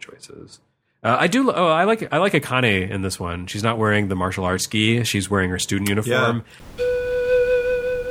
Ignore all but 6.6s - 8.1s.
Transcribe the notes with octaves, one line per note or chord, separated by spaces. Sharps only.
B4